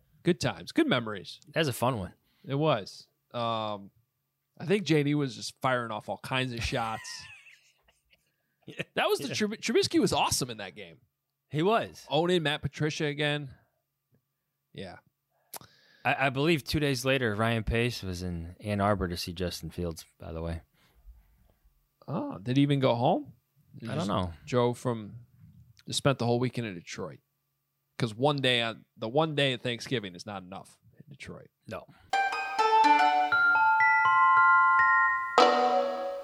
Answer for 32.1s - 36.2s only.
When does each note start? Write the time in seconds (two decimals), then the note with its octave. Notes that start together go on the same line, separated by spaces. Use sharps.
32.13 G5
32.32 D#6
32.59 A4
32.84 D4
32.99 F#5
33.32 F6
33.55 A5
33.80 B6
34.05 C6
34.37 F6
34.79 A#6
35.38 B3 E4 D5 F#5
35.72 C#5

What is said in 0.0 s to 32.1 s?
Good times, good memories. That's a fun one. It was. Um, I think JD was just firing off all kinds of shots. That was the Trub- Trubisky was awesome in that game. He was. Owning Matt Patricia again. Yeah. I, I believe two days later, Ryan Pace was in Ann Arbor to see Justin Fields. By the way, Oh, did he even go home? I don't know. Joe from. Just spent the whole weekend in Detroit. Because one day on the one day of Thanksgiving is not enough in Detroit no.